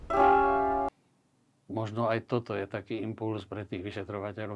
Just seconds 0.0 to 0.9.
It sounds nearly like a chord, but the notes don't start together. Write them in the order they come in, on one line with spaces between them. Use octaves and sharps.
E5 G4 C#4 F4